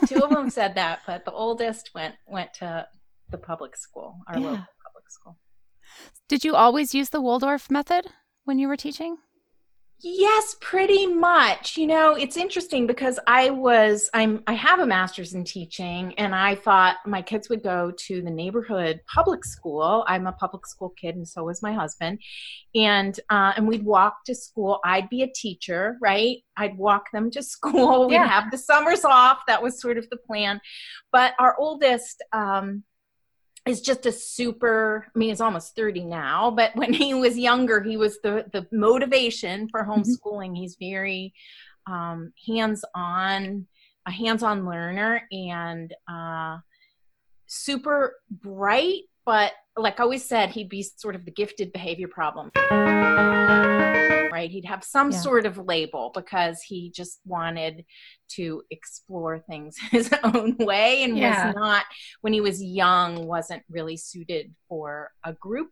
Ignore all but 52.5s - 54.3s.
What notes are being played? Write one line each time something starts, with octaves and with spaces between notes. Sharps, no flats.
C#5
G#3
D#4
A#4
G#3
A#4
G#3
C#5
D#4
A#4
D#4